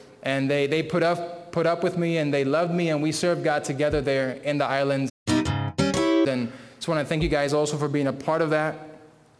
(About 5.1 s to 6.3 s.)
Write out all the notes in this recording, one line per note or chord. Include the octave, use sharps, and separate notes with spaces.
B2 G3 D#4 E4
G#2 C#3
G3 C#4
E4 G4 C#5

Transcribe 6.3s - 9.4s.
And just want to thank you guys also for being a part of that.